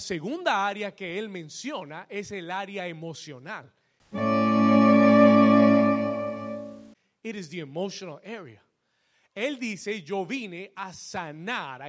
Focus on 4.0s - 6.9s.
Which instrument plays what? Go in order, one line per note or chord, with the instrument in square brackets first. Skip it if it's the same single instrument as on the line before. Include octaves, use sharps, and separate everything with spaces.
[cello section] A2 C#4 D5